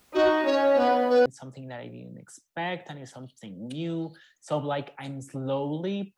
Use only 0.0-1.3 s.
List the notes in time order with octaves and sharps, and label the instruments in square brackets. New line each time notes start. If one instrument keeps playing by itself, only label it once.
[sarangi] D#4 [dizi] F#4
[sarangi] C#4 [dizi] C#5
[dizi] C#5
[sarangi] B3 [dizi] B4
[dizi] B4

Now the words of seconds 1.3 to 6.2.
it's something that I didn't expect and it's something new. So like I'm slowly